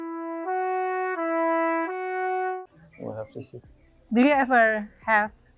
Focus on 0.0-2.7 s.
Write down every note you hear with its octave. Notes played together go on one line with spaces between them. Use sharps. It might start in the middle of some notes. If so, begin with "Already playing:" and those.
Already playing: E4
F#4
E4
F#4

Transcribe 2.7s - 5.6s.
we'll have to see. Do you ever have